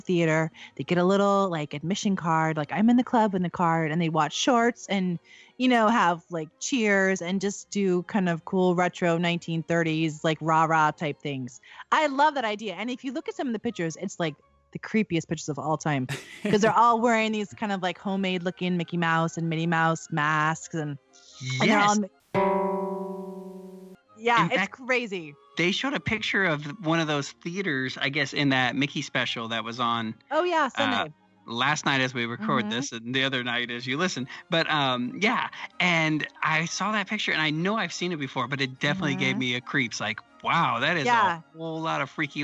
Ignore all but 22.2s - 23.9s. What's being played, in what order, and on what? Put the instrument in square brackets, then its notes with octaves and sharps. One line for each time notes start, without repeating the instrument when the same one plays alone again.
[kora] F#3 G3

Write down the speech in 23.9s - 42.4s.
yeah, In it's fact- crazy. they showed a picture of one of those theaters, I guess, in that Mickey special that was on Oh yeah, Sunday. last night as we record Mhm. this and the other night as you listen but um yeah and i saw that picture and i know i've seen it before but it definitely gave Mhm. me a creeps like wow that is Yeah. a whole lot of freaky